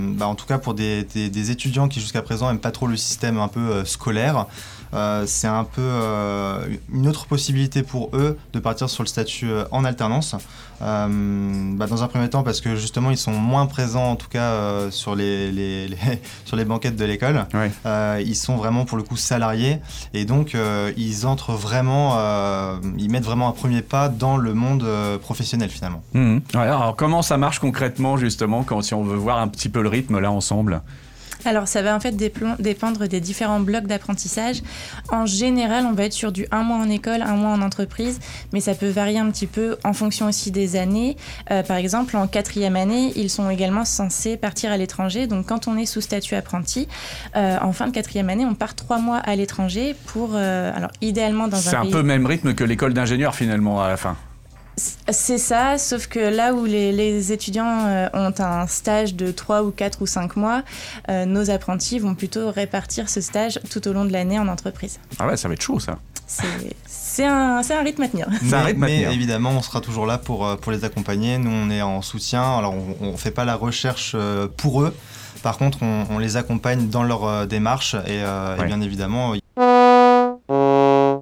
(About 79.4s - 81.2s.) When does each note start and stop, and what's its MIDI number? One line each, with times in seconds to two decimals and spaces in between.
79.59 80.31 59
80.50 81.13 49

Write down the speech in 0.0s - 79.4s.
en tout cas pour des, des- des étudiants qui jusqu'à présent n'aiment pas trop le système un peu euh, scolaire, euh, c'est un peu euh, une autre possibilité pour eux de partir sur le statut euh, en alternance. Bah, dans un premier temps, parce que justement, ils sont moins présents, en tout cas, sur les, les- les- sur les banquettes de l'école. Ouais. Ils sont vraiment pour le coup salariés et donc ils entrent vraiment, ils mettent vraiment un premier pas dans le monde professionnel finalement. Mhm. Ouais, alors comment ça marche concrètement justement quand si on veut voir un petit peu le rythme là ensemble? Alors ça va en fait dépendre des différents blocs d'apprentissage. En général, on va être sur du un mois en école, un mois en entreprise, mais ça peut varier un petit peu en fonction aussi des années. Euh, par exemple, en quatrième année, ils sont également censés partir à l'étranger. Donc quand on est sous statut apprenti, euh, en fin de quatrième année, on part trois mois à l'étranger pour, euh, alors idéalement dans C'est un un pays. peu le même rythme que l'école d'ingénieur finalement à la fin. C'est ça, sauf que là où les, étudiants euh, ont un stage de 3 ou 4 ou 5 mois, euh, nos apprentis vont plutôt répartir ce stage tout au long de l'année en entreprise. Ah ouais, ça va être chaud ça. C'est un, c'est un rythme à tenir. C'est un Mais, rythme à mais tenir. évidemment, on sera toujours là pour, euh, pour les accompagner. Nous, on est en soutien. Alors, on ne fait pas la recherche euh, pour eux. Par contre, on, on les accompagne dans leur euh, démarche et, euh, bien évidemment, il